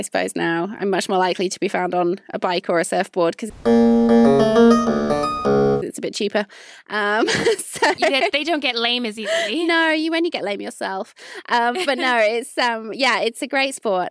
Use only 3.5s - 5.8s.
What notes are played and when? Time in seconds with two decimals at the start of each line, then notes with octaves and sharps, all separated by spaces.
3.66 A#2
4.09 A#2
4.25 C#3
4.40 A3
4.56 A#3
4.71 D#5
4.87 D2
5.10 D3
5.23 D#6
5.45 C#2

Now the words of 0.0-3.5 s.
suppose. Now I'm much more likely to be found on a bike or a surfboard because